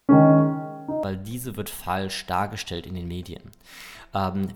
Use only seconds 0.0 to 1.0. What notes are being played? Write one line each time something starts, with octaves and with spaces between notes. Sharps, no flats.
D#3 G#3 C#4
D#4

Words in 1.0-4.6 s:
weil diese wird falsch dargestellt in den Medien. Ähm,